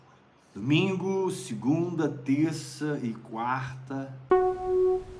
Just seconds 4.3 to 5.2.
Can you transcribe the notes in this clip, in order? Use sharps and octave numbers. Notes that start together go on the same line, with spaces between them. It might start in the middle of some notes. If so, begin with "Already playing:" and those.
F#4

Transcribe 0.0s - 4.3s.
Domingo, segunda, terça e quarta,